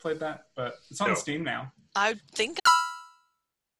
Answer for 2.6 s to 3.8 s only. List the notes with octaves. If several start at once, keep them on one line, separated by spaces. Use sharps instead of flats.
B5 E6 F6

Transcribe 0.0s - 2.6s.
played that, but it's on No. Steam now. I think